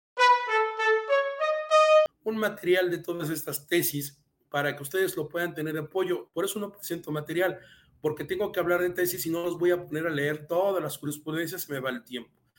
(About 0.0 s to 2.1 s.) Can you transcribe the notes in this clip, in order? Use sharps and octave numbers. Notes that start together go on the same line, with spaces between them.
B4
A4
A4
C#5
D#5
D#5